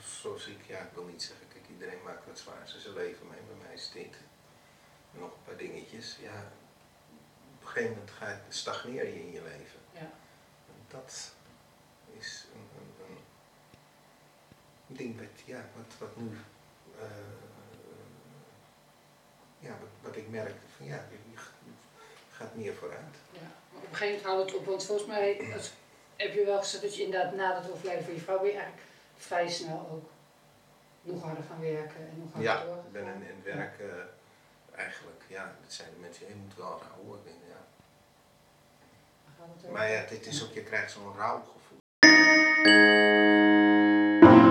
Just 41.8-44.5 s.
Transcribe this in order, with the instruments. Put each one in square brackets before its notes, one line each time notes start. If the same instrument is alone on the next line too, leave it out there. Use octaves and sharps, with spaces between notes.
[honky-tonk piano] D#4 [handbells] A6 [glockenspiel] A#6 C7 C#7
[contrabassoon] G#2 [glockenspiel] G#6 F#7
[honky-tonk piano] F#2 A#2 C4 [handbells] E4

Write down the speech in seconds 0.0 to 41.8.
zoals ik, ja, ik wil niet zeggen, kijk, iedereen maakt wat zwaars in zijn leven mee, bij mij is dit. En nog een paar dingetjes, ja, op een gegeven moment ga je, stagneer je in je leven. Ja. En dat is een, een, een ding wat, ja, wat, wat nu, eh, ja, wat, ik merk, van ja, je, gaat meer vooruit. Ja, maar op een gegeven moment houdt het op, want volgens mij als- heb je wel gezegd dat je inderdaad na het overlijden van je vrouw je eigenlijk vrij snel ook nog harder gaan werken en nog harder Ja, doorgegaan. ik ben in, in het werk eh, eigenlijk, ja, dat zijn de mensen, je moet wel rouwen. Ik denk, ja. Maar ja, dit is ook, je krijgt zo'n rouwgevoel.